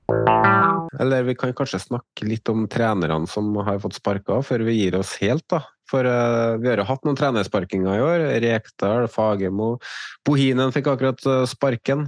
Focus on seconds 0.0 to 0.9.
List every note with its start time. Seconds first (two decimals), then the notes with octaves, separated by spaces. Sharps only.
0.09 A1
0.27 A2
0.44 G3
0.62 E3